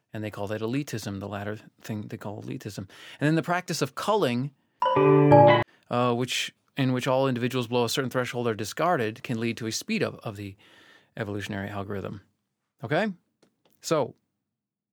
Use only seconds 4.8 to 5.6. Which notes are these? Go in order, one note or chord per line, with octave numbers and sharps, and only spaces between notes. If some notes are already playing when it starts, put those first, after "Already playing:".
C5 B5
D3 G4
A#2 D5 G#5
G#3 F#4 B5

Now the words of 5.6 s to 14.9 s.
uh, which in which all individuals below a certain threshold are discarded, can lead to a speed up of the evolutionary algorithm. Okay, so